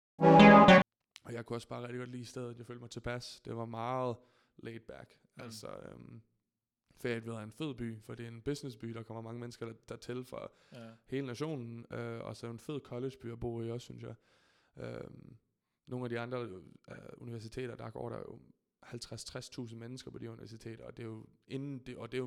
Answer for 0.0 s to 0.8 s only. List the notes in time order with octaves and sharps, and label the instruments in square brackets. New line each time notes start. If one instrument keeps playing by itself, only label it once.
[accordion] E3 G3 C#4
[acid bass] G#3
[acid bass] F#3 [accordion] C#5 D5 G5